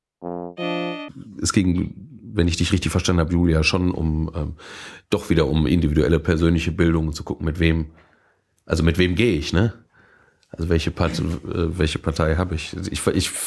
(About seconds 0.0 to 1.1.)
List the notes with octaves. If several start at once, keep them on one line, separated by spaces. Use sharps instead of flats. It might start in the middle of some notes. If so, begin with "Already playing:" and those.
F2
F3 D4 D#5